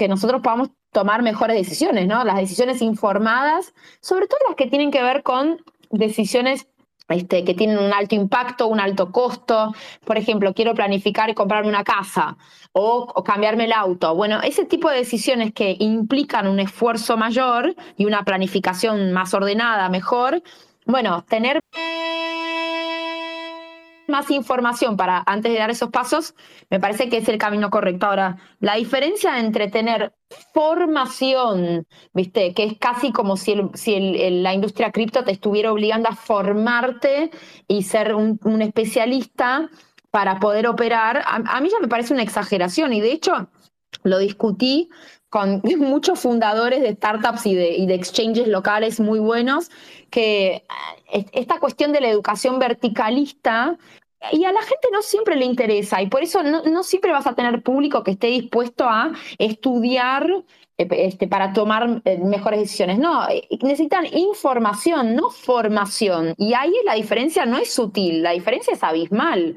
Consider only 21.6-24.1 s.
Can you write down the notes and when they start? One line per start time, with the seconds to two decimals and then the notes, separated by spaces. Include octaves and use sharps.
21.74 E4 E5